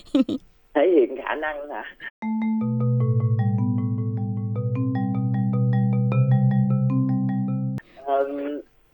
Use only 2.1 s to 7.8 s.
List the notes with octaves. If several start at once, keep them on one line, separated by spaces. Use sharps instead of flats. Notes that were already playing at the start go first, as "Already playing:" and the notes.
A3
A3
B2
B2
A2
A2
G3
B3
A2
A2
G3
A2
B2
C4
G3
B2
G3
B2
G3
B2
C3
G3
G3
C3
C4
G3
G3
C3